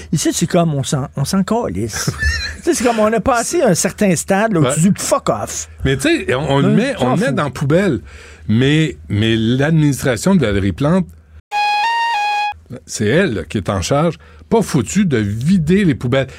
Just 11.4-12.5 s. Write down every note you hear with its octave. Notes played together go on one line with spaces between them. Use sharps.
G#5
A#5
G#5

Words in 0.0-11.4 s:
Ici, c'est comme on s'en, on s'en calisse. c'est comme on a passé un certain stade là, où tu dis fuck off. Mais tu sais, on, le met, on le met dans la poubelle. Mais, mais l'administration de Valérie Plante,